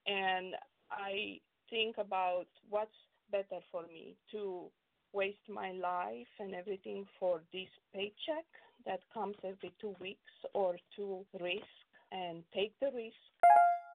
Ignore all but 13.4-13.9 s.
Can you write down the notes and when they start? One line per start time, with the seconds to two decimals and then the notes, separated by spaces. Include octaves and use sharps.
13.43 F5
13.50 G#5
13.56 F5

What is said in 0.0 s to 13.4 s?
And I think about what's better for me to waste my life and everything for this paycheck that comes every two weeks or to risk and take the risk